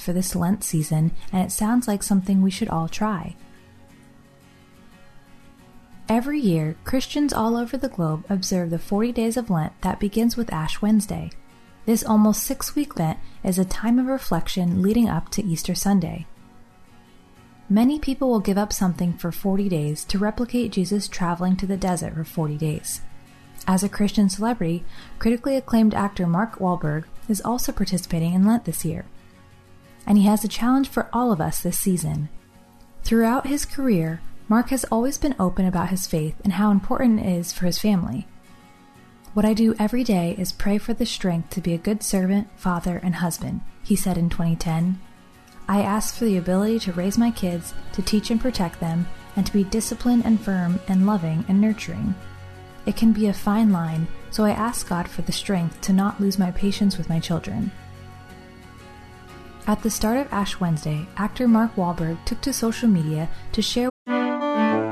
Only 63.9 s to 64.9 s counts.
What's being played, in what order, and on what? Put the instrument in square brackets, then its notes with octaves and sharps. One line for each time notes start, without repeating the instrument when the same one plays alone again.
[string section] B3 [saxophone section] D4
[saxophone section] D4
[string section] A3
[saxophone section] A2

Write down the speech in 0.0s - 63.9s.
for this Lent season, and it sounds like something we should all try. Every year, Christians all over the globe observe the 40 days of Lent that begins with Ash Wednesday. This almost six week Lent is a time of reflection leading up to Easter Sunday. Many people will give up something for 40 days to replicate Jesus traveling to the desert for 40 days. As a Christian celebrity, critically acclaimed actor Mark Wahlberg is also participating in Lent this year. and he has a challenge for all of us this season. Throughout his career, Mark has always been open about his faith and how important it is for his family. What I do every day is pray for the strength to be a good servant, father, and husband, he said in 2010. I ask for the ability to raise my kids, to teach and protect them, and to be disciplined and firm and loving and nurturing. It can be a fine line, so I ask God for the strength to not lose my patience with my children. At the start of Ash Wednesday, actor Mark Wahlberg took to social media to share